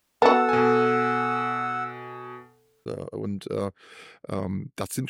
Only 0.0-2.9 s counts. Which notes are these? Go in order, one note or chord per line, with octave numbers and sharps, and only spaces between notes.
B3 F#4 A4 F#5 A5 E6
B2 G#5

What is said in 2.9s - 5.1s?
Äh, und äh, ähm, das sind